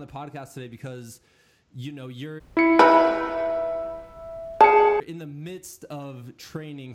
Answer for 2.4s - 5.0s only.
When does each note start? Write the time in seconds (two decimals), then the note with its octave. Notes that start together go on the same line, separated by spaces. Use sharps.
2.57 E4 C#7
2.79 D#4 B4 E5 E6
4.61 G#4 A5 C#7